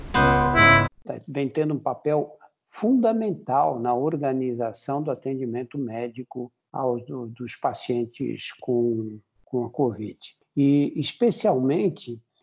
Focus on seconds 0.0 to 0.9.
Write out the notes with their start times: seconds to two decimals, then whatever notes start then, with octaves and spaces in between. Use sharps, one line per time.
0.14 C#2 B3 C5
0.55 G#2 C#3 E4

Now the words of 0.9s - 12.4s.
tá, vem tendo um papel fundamental na organização do atendimento médico aos, do, dos pacientes com com a Covid. E, especialmente,